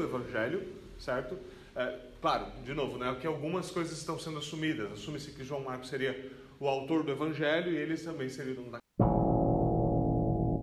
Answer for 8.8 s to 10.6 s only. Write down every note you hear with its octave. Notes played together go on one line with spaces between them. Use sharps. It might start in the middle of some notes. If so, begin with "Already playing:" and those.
D#1 A1 B2 F#3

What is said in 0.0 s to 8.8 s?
Evangelho, certo? É, claro, de novo, né, que algumas coisas estão sendo assumidas. Assume-se que João Marcos seria o autor do Evangelho e eles também seriam dono da